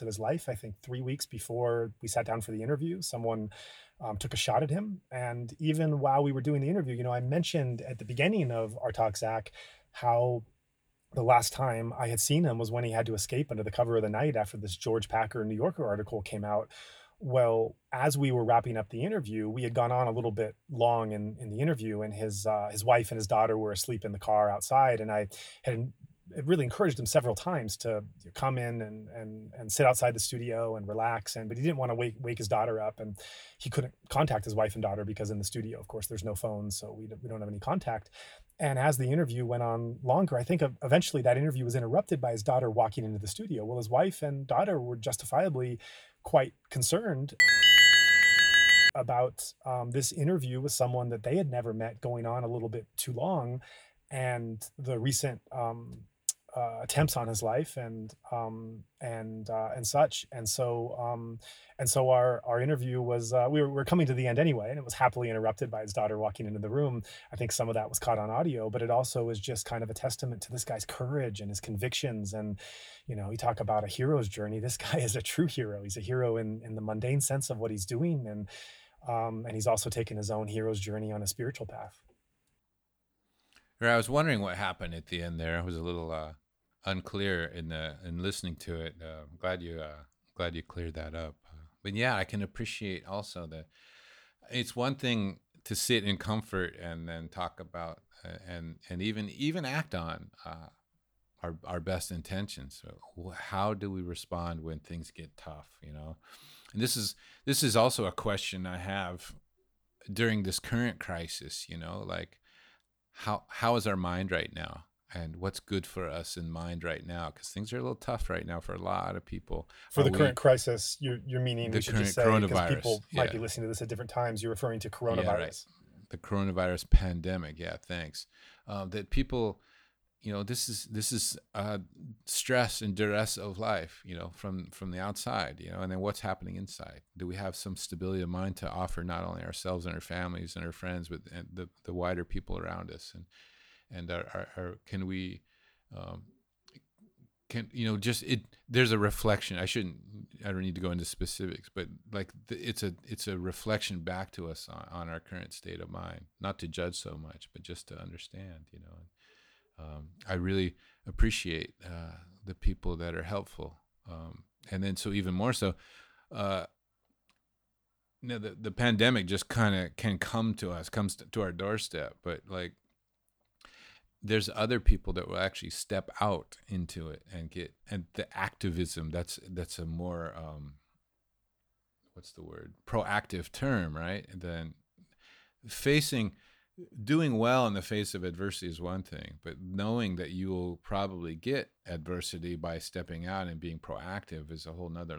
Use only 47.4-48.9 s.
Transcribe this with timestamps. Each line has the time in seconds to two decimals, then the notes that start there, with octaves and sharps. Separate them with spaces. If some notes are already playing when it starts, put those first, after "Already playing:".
Already playing: B6
47.48 G#6
47.63 F#7
47.78 B6
47.93 G#6
48.08 G#6
48.23 B6
48.39 G#6
48.54 G#6
48.69 B6